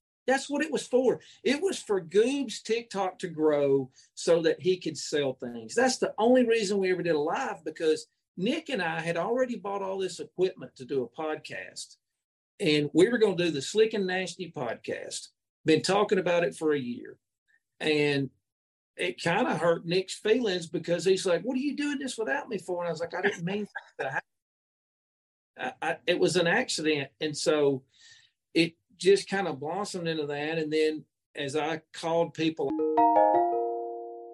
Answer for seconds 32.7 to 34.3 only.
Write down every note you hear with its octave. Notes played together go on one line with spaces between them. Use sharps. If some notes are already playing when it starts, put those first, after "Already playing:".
Already playing: D#4
A#4
D#4 F5 A#5
C5 D#5 G#5
F4 F5
A#4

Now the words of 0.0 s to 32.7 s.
That's what it was for. It was for Goob's TikTok to grow so that he could sell things. That's the only reason we ever did a live because Nick and I had already bought all this equipment to do a podcast. And we were going to do the Slick and Nasty podcast. Been talking about it for a year. And it kind of hurt Nick's feelings because he's like, What are you doing this without me for? And I was like, I didn't mean that. I, I, it was an accident. And so it just kind of blossomed into that. And then as I called people